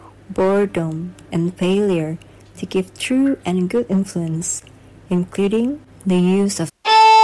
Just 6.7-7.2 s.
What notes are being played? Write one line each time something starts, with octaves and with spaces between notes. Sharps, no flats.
A4